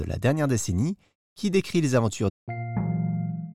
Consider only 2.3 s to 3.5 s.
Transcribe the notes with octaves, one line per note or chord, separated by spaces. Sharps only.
A#2 F5 C7
E3 F#3 G#3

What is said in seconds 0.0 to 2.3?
de la dernière décennie qui décrit les aventures